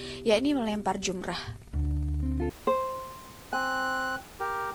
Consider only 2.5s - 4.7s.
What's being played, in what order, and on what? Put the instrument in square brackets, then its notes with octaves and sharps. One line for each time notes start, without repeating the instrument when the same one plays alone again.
[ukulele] C5
[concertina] C4 F#6 [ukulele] G#5
[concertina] G4 A#4